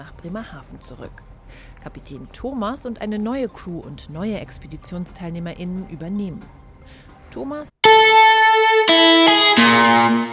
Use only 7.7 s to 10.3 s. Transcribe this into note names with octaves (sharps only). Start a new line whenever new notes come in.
A4
E4
G#4
A#2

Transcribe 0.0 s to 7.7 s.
nach Bremerhaven zurück. Kapitän Thomas und eine neue Crew und neue ExpeditionsteilnehmerInnen übernehmen. Thomas